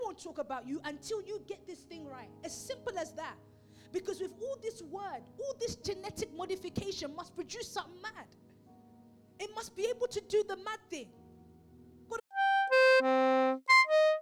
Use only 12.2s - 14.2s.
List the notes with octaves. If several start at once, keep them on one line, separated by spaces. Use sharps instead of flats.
G5
C5
C4
C6
D#5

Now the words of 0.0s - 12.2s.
won't talk about you until you get this thing right. As simple as that. Because with all this word, all this genetic modification must produce something mad. It must be able to do the mad thing. Got